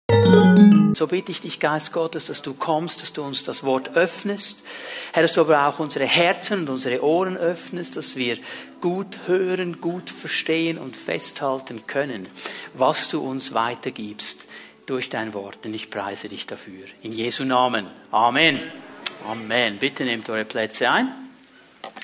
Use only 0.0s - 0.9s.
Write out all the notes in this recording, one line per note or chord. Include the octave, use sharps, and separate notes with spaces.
G#2 A#4
F#3 A#4
G#4
F#3
G#3
D#3